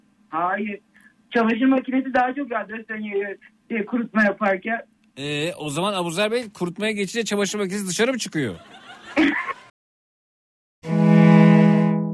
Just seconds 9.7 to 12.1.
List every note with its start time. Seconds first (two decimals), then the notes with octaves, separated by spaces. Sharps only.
10.88 E3 G#3